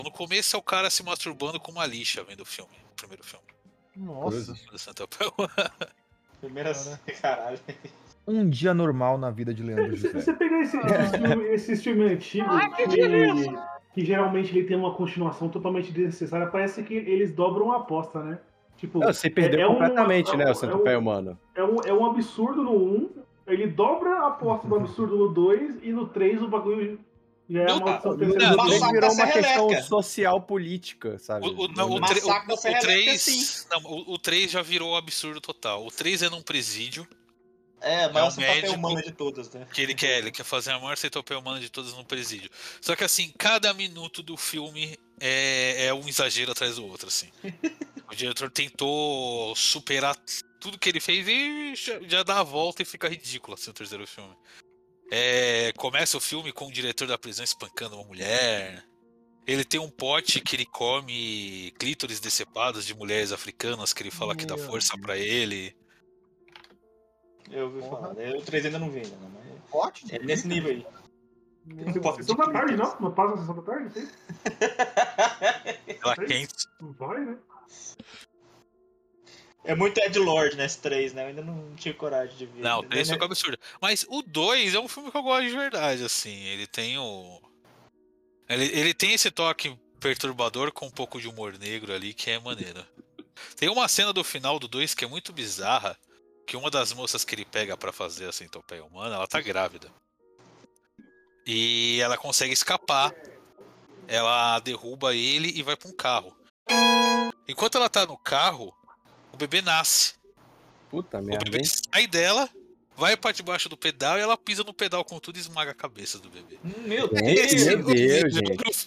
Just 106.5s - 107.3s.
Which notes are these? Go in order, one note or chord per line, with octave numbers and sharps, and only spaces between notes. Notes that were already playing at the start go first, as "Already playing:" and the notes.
A#3 B4 G#5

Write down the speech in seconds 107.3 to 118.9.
Enquanto ela tá no carro, o bebê nasce. Puta O merda, bebê hein? sai dela, vai pra debaixo do pedal e ela pisa no pedal com tudo e esmaga a cabeça do bebê. Meu Deus! meu Deus, No gente.